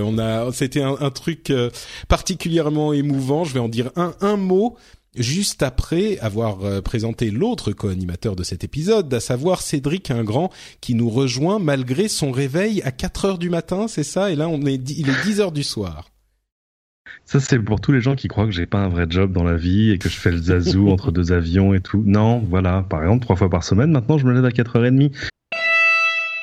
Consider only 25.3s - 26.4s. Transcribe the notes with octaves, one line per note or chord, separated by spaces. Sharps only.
E5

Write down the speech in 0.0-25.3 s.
On a, c'était un, un truc particulièrement émouvant. Je vais en dire un un mot juste après avoir euh, présenté l'autre co-animateur de cet épisode, à savoir Cédric Ingrand, qui nous rejoint malgré son réveil à 4 heures du matin, c'est ça? Et là, on est, il est 10 heures du soir. Ça, c'est pour tous les gens qui croient que j'ai pas un vrai job dans la vie et que je fais le zazou entre deux avions et tout. Non, voilà. Par exemple, trois fois par semaine, maintenant, je me lève à 4h30